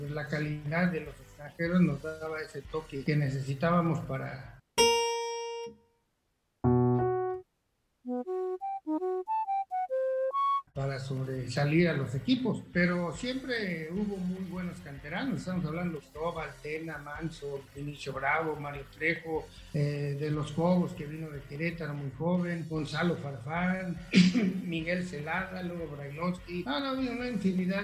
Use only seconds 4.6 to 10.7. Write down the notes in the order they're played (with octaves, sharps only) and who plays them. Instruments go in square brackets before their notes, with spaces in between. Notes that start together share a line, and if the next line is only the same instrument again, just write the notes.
[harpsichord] A#4
[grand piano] B2
F#4
[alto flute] B3
F#4
G5
D#4
F#4
A5
G5
F#5
C5
C#6